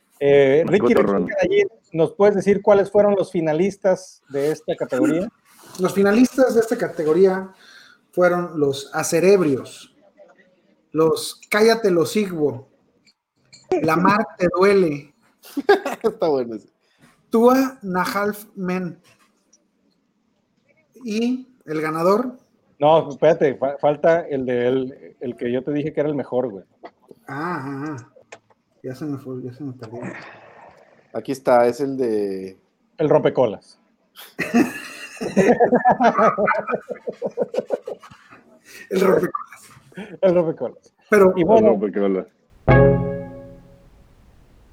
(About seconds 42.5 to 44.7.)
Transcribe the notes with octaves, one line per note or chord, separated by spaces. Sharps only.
A#1 C3 F3 G#4 C#5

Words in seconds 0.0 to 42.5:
Eh, Más Ricky, ¿nos puedes decir cuáles fueron los finalistas de esta categoría? Los finalistas de esta categoría fueron los Acerebrios, los Cállate los Sigbo, La Mar Te Duele, Está bueno. ese. Tua Nahalf Men. Y el ganador, No, espérate, fa- falta el de el, el que yo te dije que era el mejor, güey. ah, ah, ah, ya se me fue, ya se me perdió. Aquí está, es el de. El rompecolas. El rompecolas. El rompecolas. Pero Y bueno, Porque, hola.